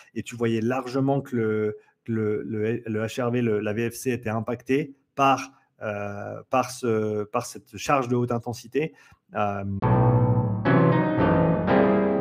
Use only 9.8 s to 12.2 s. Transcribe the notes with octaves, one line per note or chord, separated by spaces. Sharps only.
B1 A2
C3 E3 F#3 C#4
D#4
A#1 F#2 E3 A3 D#5 F5
G3 A#3 C4 E4 G#4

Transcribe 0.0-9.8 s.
Et tu voyais largement que le, HRV, la VFC était impacté par, euh, par, ce, par cette charge de haute intensité, euh,